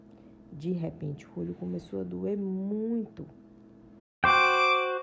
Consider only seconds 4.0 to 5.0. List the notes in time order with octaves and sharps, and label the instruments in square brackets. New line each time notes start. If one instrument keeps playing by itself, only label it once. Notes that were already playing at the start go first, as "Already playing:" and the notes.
[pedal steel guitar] F#4 C5 G5 [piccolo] D6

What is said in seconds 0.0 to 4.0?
De repente, o olho começou a doer muito.